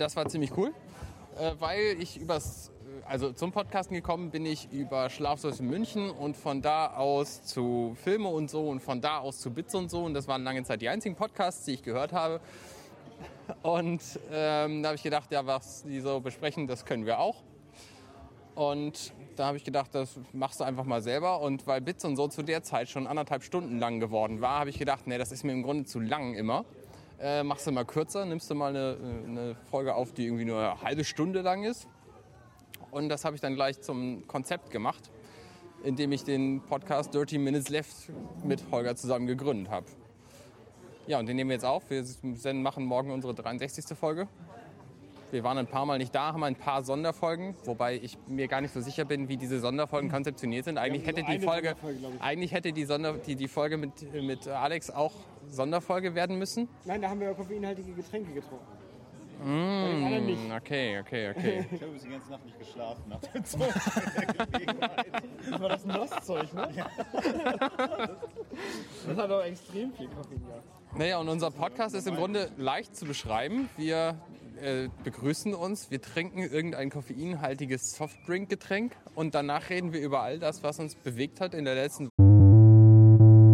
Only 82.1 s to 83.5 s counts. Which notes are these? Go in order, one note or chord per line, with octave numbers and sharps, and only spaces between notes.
G2
G#2
G2
A2
A2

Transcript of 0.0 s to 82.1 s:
das war ziemlich cool, äh, weil ich übers, also zum Podcasten gekommen bin ich über Schlaflos in München und von da aus zu Filme und so und von da aus zu Bits und so. Und das waren lange Zeit die einzigen Podcasts, die ich gehört habe. Und ähm, da habe ich gedacht, ja, was die so besprechen, das können wir auch. Und da habe ich gedacht, das machst du einfach mal selber. Und weil Bits und so zu der Zeit schon anderthalb Stunden lang geworden war, habe ich gedacht, nee, das ist mir im Grunde zu lang immer. Äh, machst du mal kürzer, nimmst du mal eine, eine Folge auf, die irgendwie nur eine halbe Stunde lang ist. Und das habe ich dann gleich zum Konzept gemacht, indem ich den Podcast Dirty Minutes Left mit Holger zusammen gegründet habe. Ja, und den nehmen wir jetzt auf. Wir machen morgen unsere 63. Folge. Wir waren ein paar Mal nicht da, haben ein paar Sonderfolgen, wobei ich mir gar nicht so sicher bin, wie diese Sonderfolgen konzeptioniert sind. Eigentlich hätte die Folge, eigentlich hätte die, Sonder, die, die Folge mit, mit Alex auch Sonderfolge werden müssen. Nein, da haben wir ja koffeinhaltige Getränke getrunken. Hm, Okay, okay, okay. Ich habe die ganze Nacht nicht geschlafen nach der Zug. Das war das Nostzeug, ne? Das hat doch extrem viel Koffein gehabt. Naja, und unser Podcast ist im Grunde leicht zu beschreiben. Wir äh, begrüßen uns, wir trinken irgendein koffeinhaltiges Softdrink-Getränk und danach reden wir über all das, was uns bewegt hat in der letzten